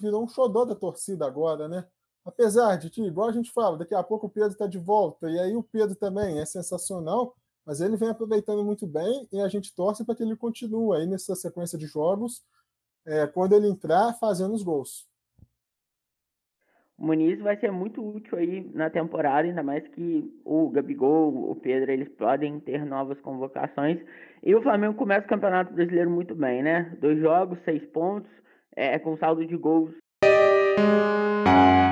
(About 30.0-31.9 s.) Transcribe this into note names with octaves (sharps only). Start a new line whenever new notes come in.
G4 D5 D#5 D#7
G#3
F#2 F#5 G#5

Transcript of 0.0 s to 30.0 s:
virou um xodó da torcida agora, né? Apesar de que, igual a gente fala, daqui a pouco o Pedro está de volta, e aí o Pedro também é sensacional, mas ele vem aproveitando muito bem e a gente torce para que ele continue aí nessa sequência de jogos, é, quando ele entrar, fazendo os gols. O Muniz vai ser muito útil aí na temporada, ainda mais que o Gabigol, o Pedro, eles podem ter novas convocações. E o Flamengo começa o Campeonato Brasileiro muito bem, né? Dois jogos, seis pontos, é, com saldo de gols